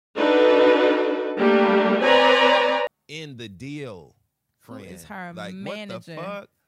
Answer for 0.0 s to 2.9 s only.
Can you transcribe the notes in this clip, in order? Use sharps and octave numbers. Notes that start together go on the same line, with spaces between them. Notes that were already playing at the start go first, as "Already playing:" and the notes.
D4 D#4 F#4 A4 B4
G3 A3 A#3 D4 G4
C4 B4 C#5 D5 G#5 A#5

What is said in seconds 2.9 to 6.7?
in the deal. Who Friend. is her like, manager? What the fuck?